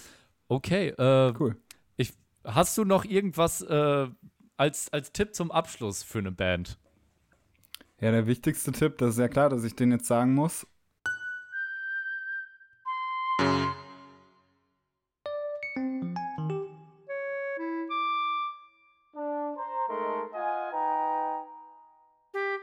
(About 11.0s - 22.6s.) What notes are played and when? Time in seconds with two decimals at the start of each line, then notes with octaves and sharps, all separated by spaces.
11.06 F#6
11.53 G6
12.86 C6
13.39 F#2 C#3
15.26 D5
15.63 C#7
15.76 C4
16.02 F3
16.16 G#5
16.38 D#3
16.50 G4
17.09 C#5
17.58 E4
17.90 D6
19.15 D4
19.56 C5 A#5
19.88 G#3 A3 D#4 A4 A#4 C6
20.34 F4 D#5 F#5 G#5
20.72 D#4 B4 G5 G#5 A#5
22.34 G4